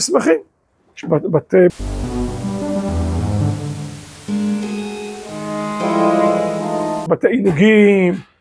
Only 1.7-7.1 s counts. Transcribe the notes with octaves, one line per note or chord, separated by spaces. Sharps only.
G1
B2
G2
G3
D4
G3
E2
E2
G#2
D3
G#3 A#3 D4
A3 F#4 G#4
D#3 G#3
F3 G3 E4 F4 A4 G5
E3
A3 D#4 F4